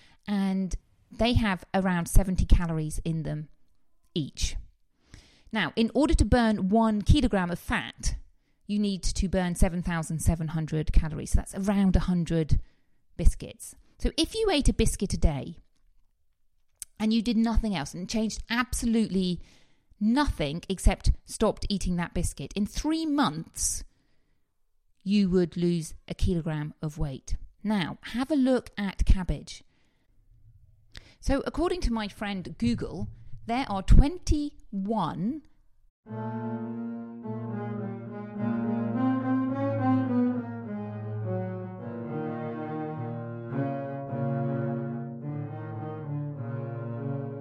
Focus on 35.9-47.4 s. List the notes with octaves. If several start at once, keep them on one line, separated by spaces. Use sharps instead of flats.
A#2 A3
A#3
A#2 A3
G#3
G3
G#3
A#2 G#3
G#3
C4
C4
A2 C#4
C4
B3
A#3
A2 G#3
F#3
A#2 E3
D#3
A#2
C#3
A#2 C#3
A2 D3
D#3
D#3
D3
A#2 C#3
C#3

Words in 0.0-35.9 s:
And they have around 70 calories in them each. Now, in order to burn one kilogram of fat, you need to burn 7,700 calories. So that's around 100 biscuits. So if you ate a biscuit a day and you did nothing else and changed absolutely nothing except stopped eating that biscuit, in three months, you would lose a kilogram of weight. Now, have a look at cabbage. So, according to my friend Google, there are 21